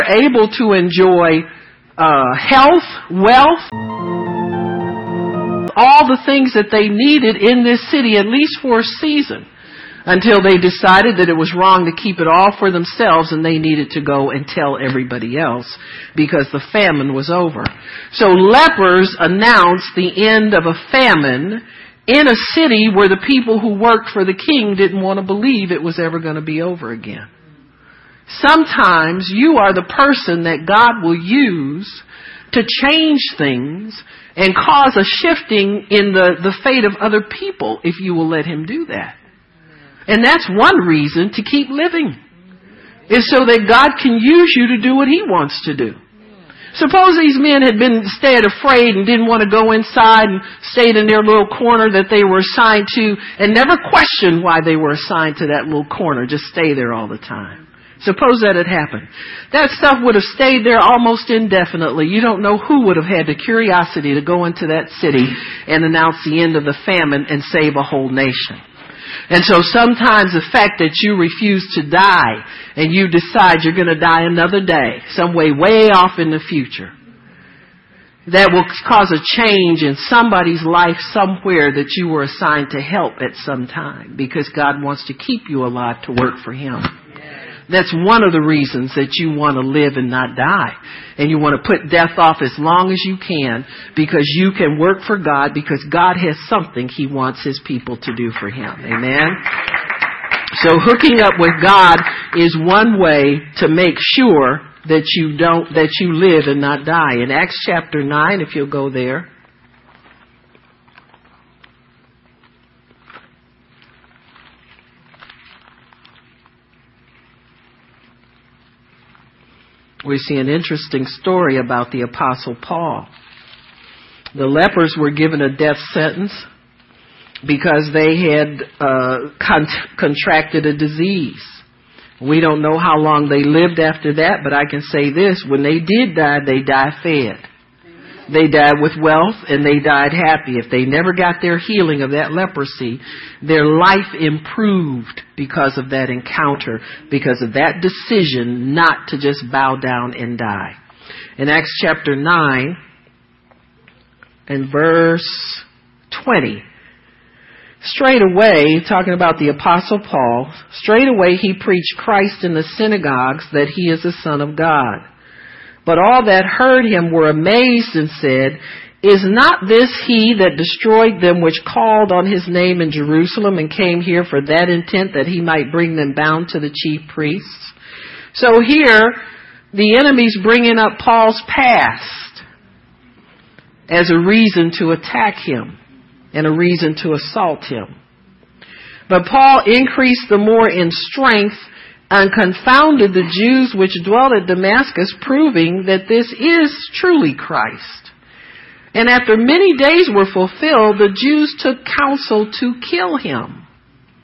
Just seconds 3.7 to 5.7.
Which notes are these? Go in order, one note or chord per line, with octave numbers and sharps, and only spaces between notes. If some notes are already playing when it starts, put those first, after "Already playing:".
A2 A#5
C6
F3
A#5
F3 A5
A2 G5
A2 A#5
F3 A#5
F3 D#5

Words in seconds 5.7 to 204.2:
all the things that they needed in this city, at least for a season until they decided that it was wrong to keep it all for themselves and they needed to go and tell everybody else because the famine was over. So lepers announced the end of a famine in a city where the people who worked for the king didn't want to believe it was ever going to be over again. Sometimes you are the person that God will use to change things and cause a shifting in the, the fate of other people if you will let Him do that. And that's one reason to keep living. Is so that God can use you to do what He wants to do. Suppose these men had been stayed afraid and didn't want to go inside and stayed in their little corner that they were assigned to and never questioned why they were assigned to that little corner. Just stay there all the time. Suppose that had happened. That stuff would have stayed there almost indefinitely. You don't know who would have had the curiosity to go into that city and announce the end of the famine and save a whole nation. And so sometimes the fact that you refuse to die and you decide you're going to die another day, some way way off in the future, that will cause a change in somebody's life somewhere that you were assigned to help at some time because God wants to keep you alive to work for Him. That's one of the reasons that you want to live and not die. And you want to put death off as long as you can because you can work for God because God has something He wants His people to do for Him. Amen? So hooking up with God is one way to make sure that you don't, that you live and not die. In Acts chapter 9, if you'll go there. We see an interesting story about the Apostle Paul. The lepers were given a death sentence because they had uh, con- contracted a disease. We don't know how long they lived after that, but I can say this when they did die, they died fed. They died with wealth and they died happy. If they never got their healing of that leprosy, their life improved because of that encounter, because of that decision not to just bow down and die. In Acts chapter 9 and verse 20, straight away, talking about the apostle Paul, straight away he preached Christ in the synagogues that he is the son of God. But all that heard him were amazed and said, Is not this he that destroyed them which called on his name in Jerusalem and came here for that intent that he might bring them bound to the chief priests? So here, the enemy's bringing up Paul's past as a reason to attack him and a reason to assault him. But Paul increased the more in strength and confounded the Jews which dwelt at Damascus, proving that this is truly Christ. And after many days were fulfilled, the Jews took counsel to kill him.